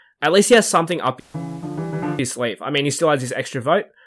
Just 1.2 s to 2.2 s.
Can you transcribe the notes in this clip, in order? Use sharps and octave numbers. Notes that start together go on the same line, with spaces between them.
C#3 E3
D3 F3
E3 G3
E3 G3
D3 F3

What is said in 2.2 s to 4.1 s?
his sleeve. I mean, he still has his extra vote,